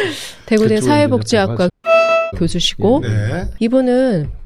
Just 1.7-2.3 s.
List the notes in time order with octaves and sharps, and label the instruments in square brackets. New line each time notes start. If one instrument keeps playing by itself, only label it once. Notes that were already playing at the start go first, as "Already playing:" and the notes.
[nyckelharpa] E5